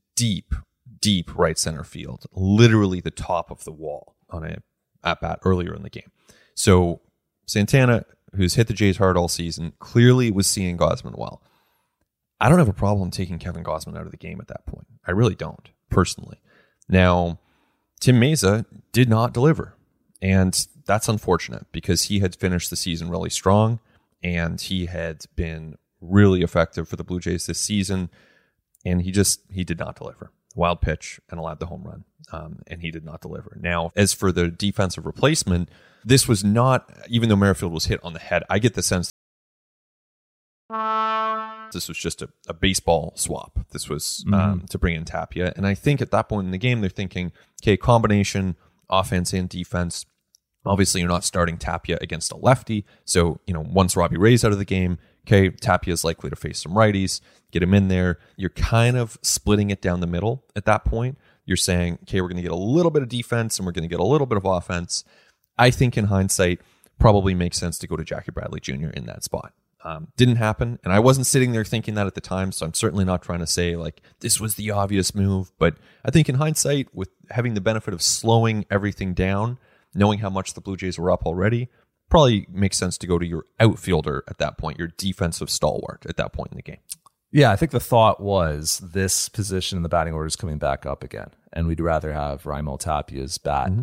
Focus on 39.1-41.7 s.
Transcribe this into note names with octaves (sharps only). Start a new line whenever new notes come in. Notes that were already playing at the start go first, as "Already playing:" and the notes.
A3